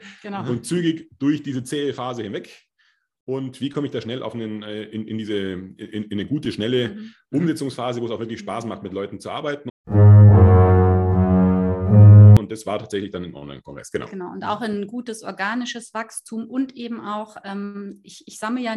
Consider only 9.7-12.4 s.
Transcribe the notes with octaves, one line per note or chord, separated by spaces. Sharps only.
G#2
F#2
F#2
G#2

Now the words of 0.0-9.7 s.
genau. und zügig durch diese zähe Phase hinweg? Und wie komme ich da schnell auf einen, äh, in, in diese, in, in, eine gute, schnelle mhm. Umsetzungsphase, wo es auch wirklich Spaß macht, mit Leuten zu arbeiten.